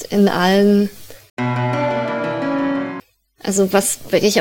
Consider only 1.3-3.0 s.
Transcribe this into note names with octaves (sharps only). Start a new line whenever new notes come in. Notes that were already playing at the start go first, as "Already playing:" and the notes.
B2
B2
D4
A#3
E3
E3
C#4
F#3
A#2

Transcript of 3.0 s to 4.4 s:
also was wirklich